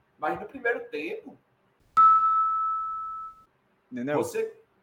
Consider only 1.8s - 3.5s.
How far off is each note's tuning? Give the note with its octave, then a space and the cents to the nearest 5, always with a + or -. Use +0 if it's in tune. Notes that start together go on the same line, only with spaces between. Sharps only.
E6 -15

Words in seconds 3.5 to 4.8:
Nenel, você.